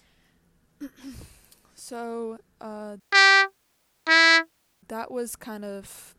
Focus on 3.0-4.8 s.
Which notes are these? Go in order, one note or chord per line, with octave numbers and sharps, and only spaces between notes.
G4
E4